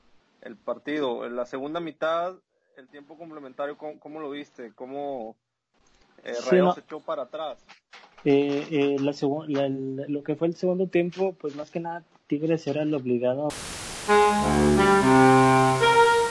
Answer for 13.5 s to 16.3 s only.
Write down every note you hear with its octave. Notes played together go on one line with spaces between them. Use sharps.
G#3
D2
G3
C3
A#4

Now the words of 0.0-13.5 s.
el partido? En la segunda mitad, el tiempo complementario, ¿cómo, lo viste? ¿Cómo eh, Rayados se echó para atrás? Eh, eh, la lo que fue el segundo tiempo, pues más que nada Tigres era el obligado a